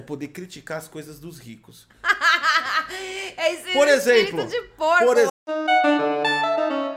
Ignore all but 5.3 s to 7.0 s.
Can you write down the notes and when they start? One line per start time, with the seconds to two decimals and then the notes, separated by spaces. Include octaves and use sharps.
5.48 D#4
5.68 F#5
5.84 D4
5.99 D3
6.24 A5
6.43 E5
6.57 D#4
6.70 C#4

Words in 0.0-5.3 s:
poder criticar as coisas dos ricos. É esse Por exemplo, de porco, por mano.